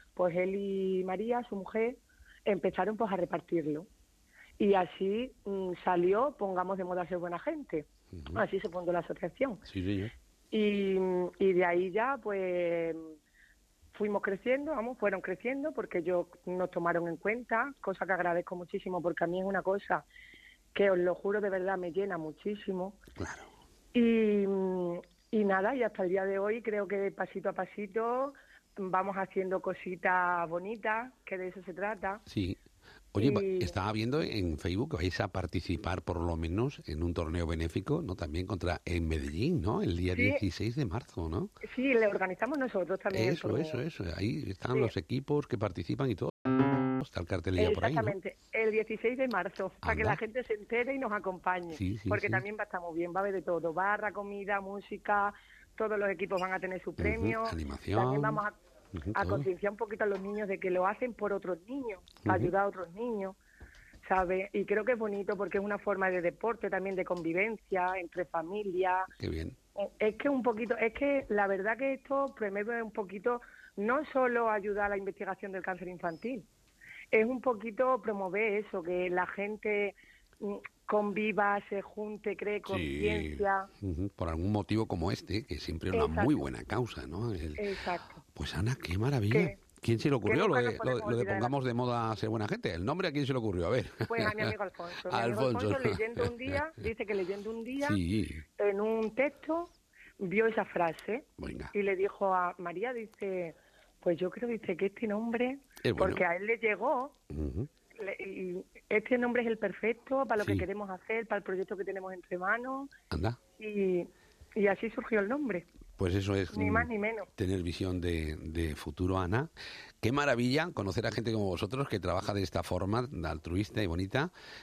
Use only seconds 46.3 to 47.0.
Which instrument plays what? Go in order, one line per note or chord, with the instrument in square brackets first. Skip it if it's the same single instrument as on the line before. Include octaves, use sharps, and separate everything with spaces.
[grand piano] C3
C#3
C3